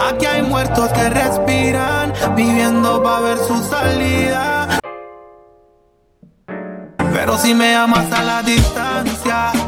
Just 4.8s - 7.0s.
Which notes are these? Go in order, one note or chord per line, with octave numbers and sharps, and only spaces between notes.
F4 G#4 C5 D5
F#3 G#3 A3 D4 D#4 F4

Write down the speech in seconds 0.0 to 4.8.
Aquí hay muertos que respiran, viviendo para ver su salida.